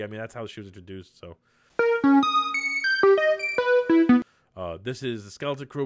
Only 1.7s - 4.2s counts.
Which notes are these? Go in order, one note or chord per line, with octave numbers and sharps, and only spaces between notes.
A#4
C#4
D#6
C#7
G6
G4
D#5
D7
B4
E4
B3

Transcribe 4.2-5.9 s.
uh, this is the Skeleton Crew.